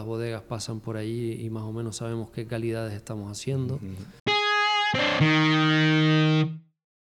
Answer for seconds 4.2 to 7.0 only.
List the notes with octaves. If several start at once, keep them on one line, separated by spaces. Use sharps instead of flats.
G#4
C4 D4
D#3